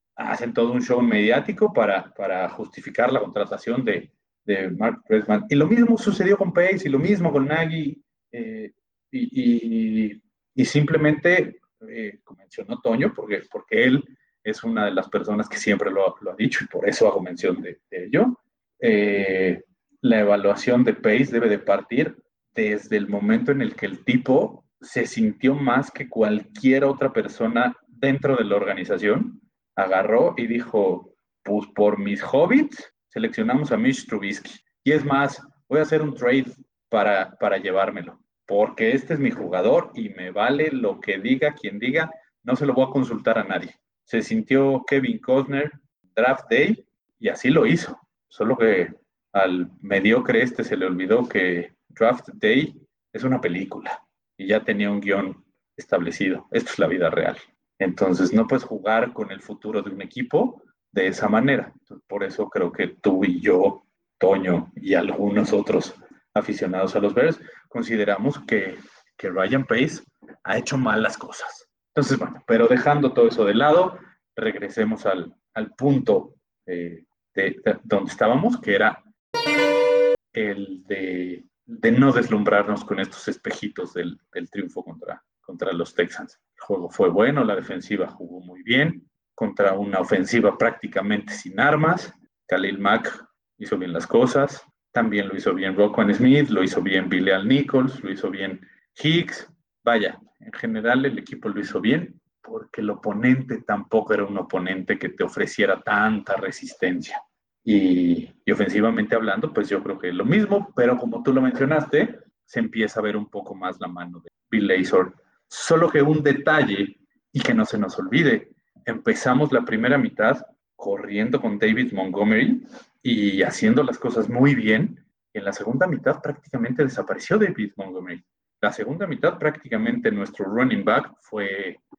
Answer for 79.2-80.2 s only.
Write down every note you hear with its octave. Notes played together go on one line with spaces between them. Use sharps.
A#4
D4
B4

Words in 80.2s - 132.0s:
el de, de no deslumbrarnos con estos espejitos del, del triunfo contra, contra los Texans. El juego fue bueno, la defensiva jugó muy bien, contra una ofensiva prácticamente sin armas. Khalil Mack hizo bien las cosas, también lo hizo bien Roquan Smith, lo hizo bien Billy Al Nichols, lo hizo bien Higgs. Vaya, en general el equipo lo hizo bien porque el oponente tampoco era un oponente que te ofreciera tanta resistencia. Y, y, ofensivamente hablando, pues yo creo que lo mismo, pero como tú lo mencionaste, se empieza a ver un poco más la mano de Bill Lazor. Solo que un detalle, y que no se nos olvide, empezamos la primera mitad corriendo con David Montgomery y haciendo las cosas muy bien. En la segunda mitad prácticamente desapareció David Montgomery. La segunda mitad prácticamente nuestro running back fue